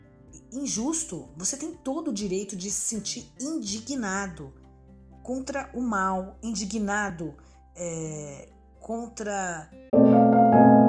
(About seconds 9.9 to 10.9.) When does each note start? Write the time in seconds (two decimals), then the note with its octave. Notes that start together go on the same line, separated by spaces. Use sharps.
9.93 B2 A3 C4 D5
10.13 F5
10.33 F5
10.52 B2 A3 C4 G#5